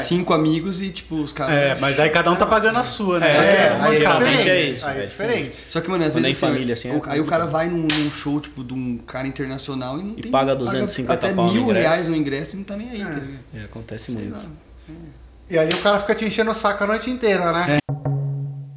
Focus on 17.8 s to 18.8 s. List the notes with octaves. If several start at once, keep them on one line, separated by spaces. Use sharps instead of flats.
C#3
C#3